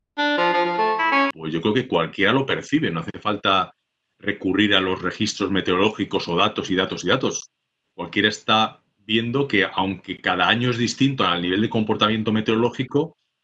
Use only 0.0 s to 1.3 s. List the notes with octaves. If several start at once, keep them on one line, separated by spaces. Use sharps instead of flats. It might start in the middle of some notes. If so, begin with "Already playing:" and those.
D4
F3
F3
F3
A3
E4
C#4